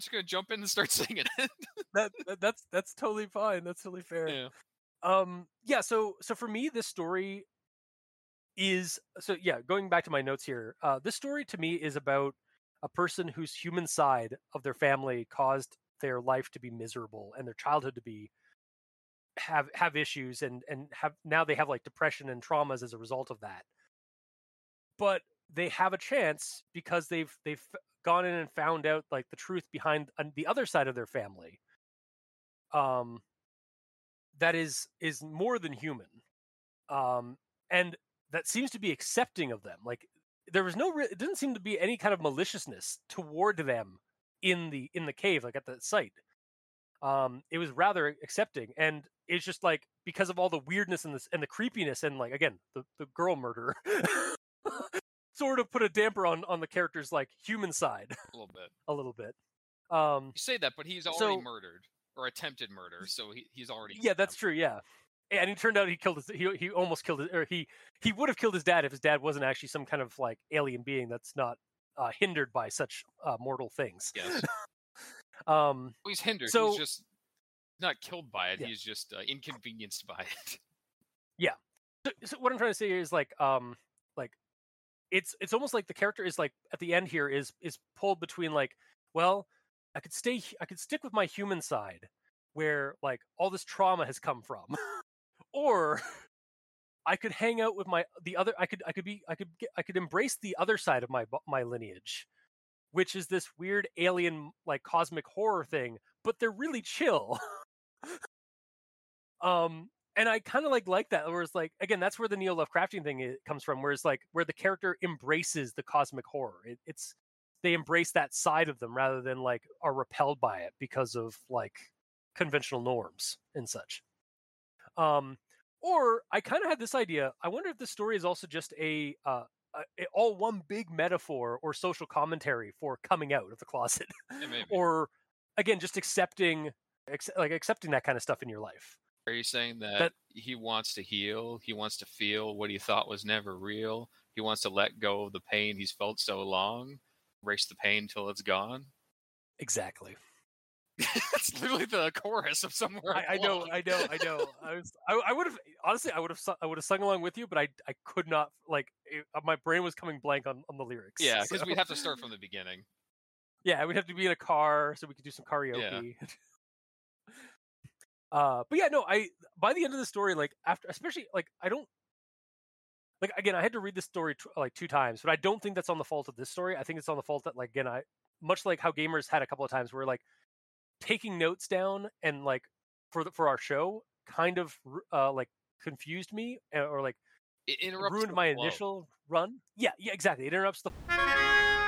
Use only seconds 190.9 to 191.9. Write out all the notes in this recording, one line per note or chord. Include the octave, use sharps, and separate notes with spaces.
F4
C#5
C#4
G#4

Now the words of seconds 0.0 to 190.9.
just gonna jump in and start singing it. that, that that's that's totally fine. That's totally fair. yeah. Um yeah, so so for me this story is so yeah, going back to my notes here. Uh this story to me is about a person whose human side of their family caused their life to be miserable and their childhood to be have have issues and and have now they have like depression and traumas as a result of that. But they have a chance because they've they've gone in and found out like the truth behind uh, the other side of their family. Um that is is more than human. Um and that seems to be accepting of them. Like there was no re- it didn't seem to be any kind of maliciousness toward them in the in the cave like at the site. Um it was rather accepting. And it's just like because of all the weirdness and this and the creepiness and like again the the girl murder sort of put a damper on on the character's like human side A little bit. a little bit um You say that, but he's already So- murdered or attempted murder, so he, he's already. yeah that's true yeah and it turned out he killed his he, he almost killed his or he he would have killed his dad if his dad wasn't actually some kind of like alien being that's not uh, hindered by such uh, mortal things Yes. um Well, he's hindered. So- he's just not killed by it. Yeah. He's just uh, inconvenienced by it. Yeah. So, so what i'm trying to say is like um it's it's almost like the character is like at the end here is is pulled between like well i could stay i could stick with my human side where like all this trauma has come from. Or i could hang out with my the other i could i could be i could get, i could embrace the other side of my my lineage which is this weird alien like cosmic horror thing but they're really chill. Um and I kind of like like that. Where it's like again, that's where the neo Lovecraftian thing comes from. Where it's like where the character embraces the cosmic horror. It, it's they embrace that side of them rather than like are repelled by it because of like conventional norms and such. Um, or I kind of had this idea. I wonder if this story is also just a, uh, a, a all one big metaphor or social commentary for coming out of the closet, Yeah, or again, just accepting, ex- like accepting that kind of stuff in your life. Are you saying that, That- he wants to heal? He wants to feel what he thought was never real. He wants to let go of the pain he's felt so long, erase the pain till it's gone. Exactly. That's literally the chorus of somewhere. I, I know, I know, I know. I was, I, I would have honestly, I would have, I would have sung along with you, but I, I could not. Like, it, uh, my brain was coming blank on, on the lyrics. Yeah, because so- we'd have to start from the beginning. yeah, we'd have to be in a car so we could do some karaoke. Uh, but yeah, no, I by the end of the story, like after, especially like I don't like again, I had to read this story t- like two times, but I don't think that's on the fault of this story. I think it's on the fault that like again, I much like how gamers had a couple of times where like taking notes down and like for the, for our show kind of uh like confused me uh, or like It interrupts ruined my flow. initial run. Yeah, yeah, exactly. It interrupts the